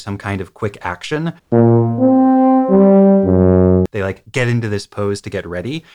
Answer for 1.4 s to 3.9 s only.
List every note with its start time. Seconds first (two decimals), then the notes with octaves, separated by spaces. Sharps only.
1.52 A#2
1.99 C4
2.70 G3
3.24 F#2